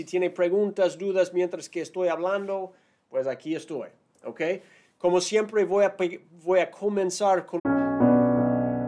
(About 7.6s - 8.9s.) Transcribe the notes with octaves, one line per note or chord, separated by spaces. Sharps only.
B1 C#4
B2 B3 D4
B1